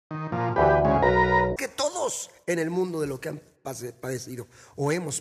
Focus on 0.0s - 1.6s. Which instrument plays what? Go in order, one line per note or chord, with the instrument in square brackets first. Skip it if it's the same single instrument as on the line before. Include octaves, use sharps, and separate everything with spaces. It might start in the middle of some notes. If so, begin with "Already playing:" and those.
[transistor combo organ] D#3
A#2 F3
[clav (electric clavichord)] D2 E3 [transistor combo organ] G4 B4
[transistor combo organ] C#3 G#3
[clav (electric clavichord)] B1 [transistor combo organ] A#4 B4 A#5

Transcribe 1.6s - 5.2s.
que todos en el mundo de lo que han padecido o hemos